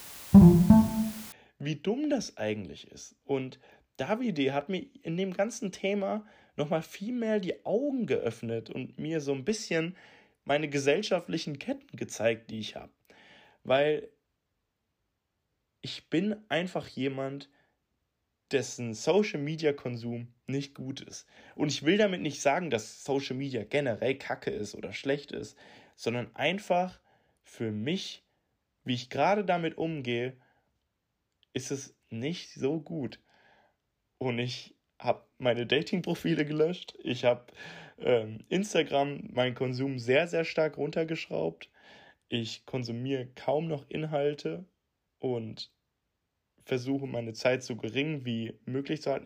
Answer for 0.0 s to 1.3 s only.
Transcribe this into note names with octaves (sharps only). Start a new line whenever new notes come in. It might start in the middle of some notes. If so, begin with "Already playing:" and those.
G3
F3
A3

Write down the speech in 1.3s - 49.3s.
wie dumm das eigentlich ist. Und Davide hat mir in dem ganzen Thema nochmal viel mehr die Augen geöffnet und mir so ein bisschen meine gesellschaftlichen Ketten gezeigt, die ich habe. Weil ich bin einfach jemand, dessen Social Media Konsum nicht gut ist. Und ich will damit nicht sagen, dass Social Media generell kacke ist oder schlecht ist, sondern einfach für mich, wie ich gerade damit umgehe, ist es nicht so gut. Und ich habe meine Dating-Profile gelöscht. Ich habe ähm, Instagram meinen Konsum sehr, sehr stark runtergeschraubt. Ich konsumiere kaum noch Inhalte und versuche meine Zeit so gering wie möglich zu halten.